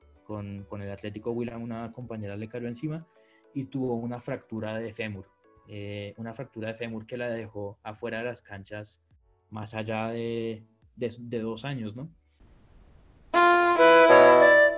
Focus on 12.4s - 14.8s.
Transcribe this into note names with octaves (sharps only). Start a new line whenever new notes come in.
F4
E4 B4
B2 C#5
D5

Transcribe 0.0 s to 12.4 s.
con, con el Atlético Huila, una compañera le cayó encima y tuvo una fractura de fémur. Eh, una fractura de fémur que la dejó afuera de las canchas más allá de, de, dos años, ¿no?